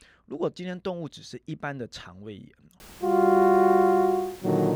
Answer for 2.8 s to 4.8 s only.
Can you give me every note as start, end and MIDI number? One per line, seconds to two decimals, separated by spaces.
3.02 4.35 55
3.02 4.35 65
3.02 4.35 66
4.42 4.72 46
4.42 4.72 50
4.42 4.72 51
4.42 4.72 54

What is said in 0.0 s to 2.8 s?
如果今天动物只是一般的肠胃炎，